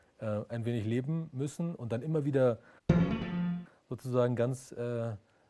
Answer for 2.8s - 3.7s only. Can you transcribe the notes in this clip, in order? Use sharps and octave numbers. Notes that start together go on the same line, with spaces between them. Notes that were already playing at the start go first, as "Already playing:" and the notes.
E3
C#4
A3
F3